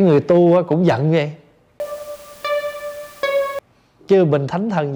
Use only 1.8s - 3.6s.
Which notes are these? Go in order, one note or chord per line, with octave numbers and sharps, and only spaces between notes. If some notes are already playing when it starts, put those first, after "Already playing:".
Already playing: D5
D5
C#5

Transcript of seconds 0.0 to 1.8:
người tu cũng giận vậy